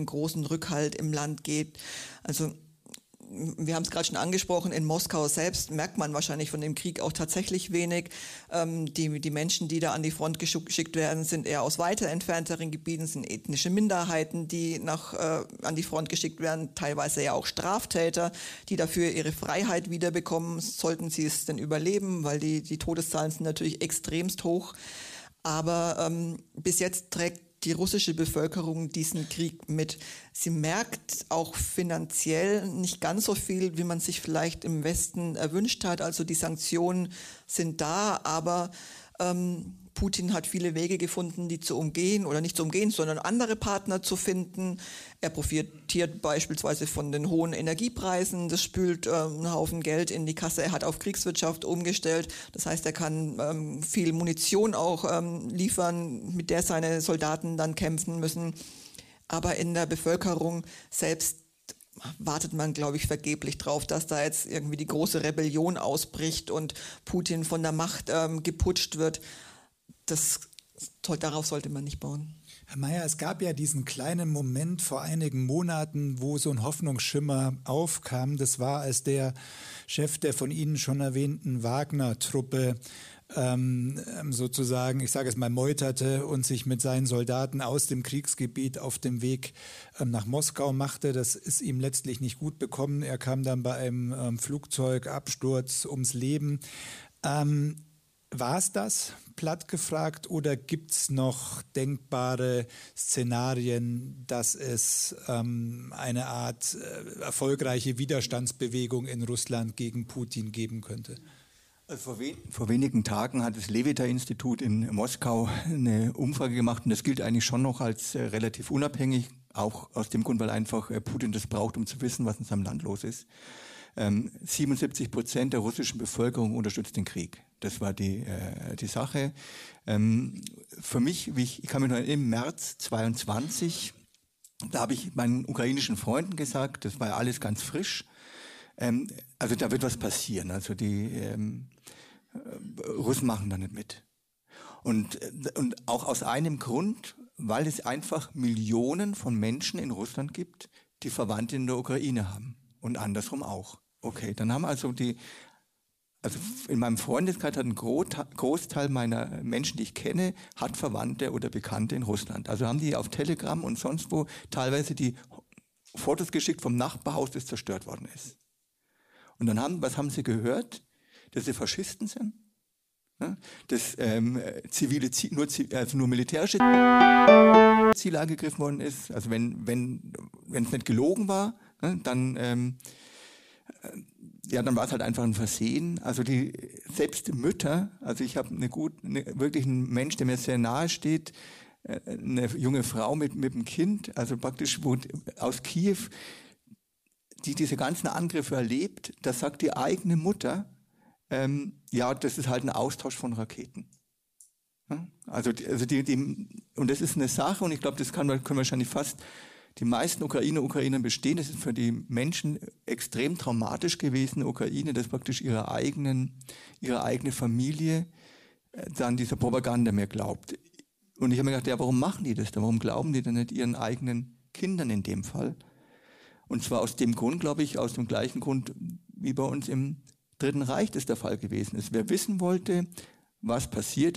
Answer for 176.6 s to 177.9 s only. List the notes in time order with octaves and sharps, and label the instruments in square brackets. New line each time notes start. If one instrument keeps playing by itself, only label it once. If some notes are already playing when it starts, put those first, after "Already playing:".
Already playing: [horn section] B3 [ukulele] G4
[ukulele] F#5
G4
[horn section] A3 [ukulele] D5
[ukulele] A4